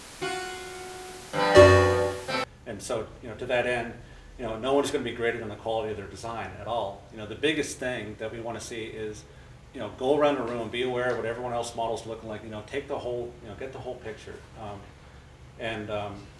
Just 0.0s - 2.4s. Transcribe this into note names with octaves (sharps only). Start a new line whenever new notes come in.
F4 F#4
G2 F3 B3
F#2 F#4 D5
B2 A3 C4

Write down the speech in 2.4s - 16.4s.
And so, you know, to that end, you know, no one's gonna be graded on the quality of their design at all. You know, the biggest thing that we wanna see is, you know, go around the room, be aware of what everyone else models looking like, you know, take the whole, you know, get the whole picture. Um, and, um,